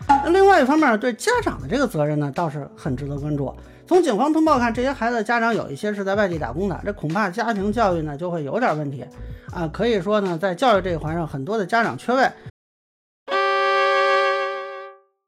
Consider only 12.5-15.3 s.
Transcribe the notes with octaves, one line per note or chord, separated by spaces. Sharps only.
G4 C#5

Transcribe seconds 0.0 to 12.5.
那另外一方面，对家长的这个责任呢，倒是很值得关注。从警方通报看，这些孩子家长有一些是在外地打工的，这恐怕家庭教育呢就会有点问题啊。可以说呢，在教育这一环上，很多的家长缺位